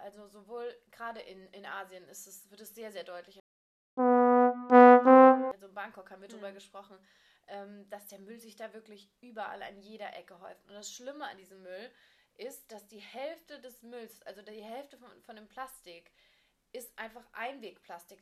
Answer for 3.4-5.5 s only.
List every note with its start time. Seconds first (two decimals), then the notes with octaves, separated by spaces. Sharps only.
3.99 B3
4.71 B3
5.06 C4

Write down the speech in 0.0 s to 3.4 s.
Also sowohl gerade in, in Asien ist es, wird es sehr, sehr deutlich.